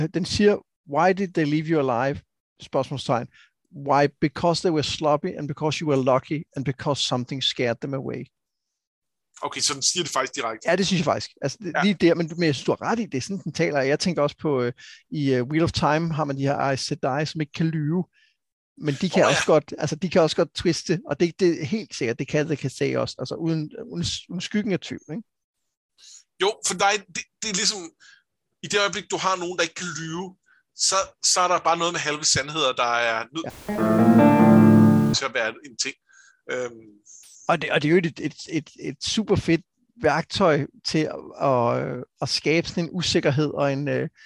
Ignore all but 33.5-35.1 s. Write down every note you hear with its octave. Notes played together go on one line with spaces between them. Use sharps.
G#3
A2 F3 A3
A#2 A#3
D3 D4
A2 F3